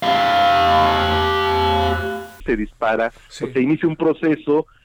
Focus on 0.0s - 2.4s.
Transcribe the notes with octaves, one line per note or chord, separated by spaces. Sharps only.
G4 F5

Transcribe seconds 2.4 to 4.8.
se dispara, o se inicia un proceso